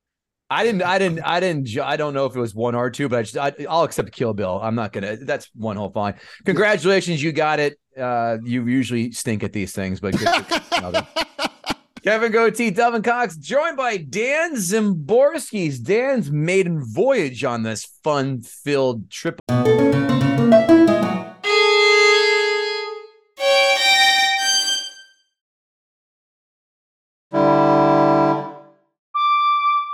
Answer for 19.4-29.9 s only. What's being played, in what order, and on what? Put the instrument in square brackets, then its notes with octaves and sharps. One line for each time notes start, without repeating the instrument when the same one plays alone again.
[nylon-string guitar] B2
A4
C#4
C#3
C4
C#3
A#3
E5
E4
G#3
F#3
[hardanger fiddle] G#4 A4
[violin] C#5 G5
G5 A#6
G6
[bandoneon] D3 G3 E4
[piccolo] D6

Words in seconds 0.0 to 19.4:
I didn't. I didn't. I didn't. I don't know if it was one or two, but I just. I, I'll accept Kill Bill. I'm not gonna. That's one whole fine. Congratulations, you got it. Uh, you usually stink at these things, but. Kevin Gootee, Delvin Cox, joined by Dan Szymborski's Dan's maiden voyage on this fun-filled trip